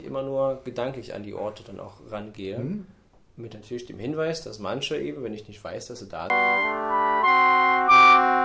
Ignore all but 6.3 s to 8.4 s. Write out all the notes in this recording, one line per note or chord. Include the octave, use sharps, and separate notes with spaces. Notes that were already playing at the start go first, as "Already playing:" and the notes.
Already playing: G3 B3 F#4 C6
A3 D4 G4
B5
C4 F#4 C6
C4 F#4 D6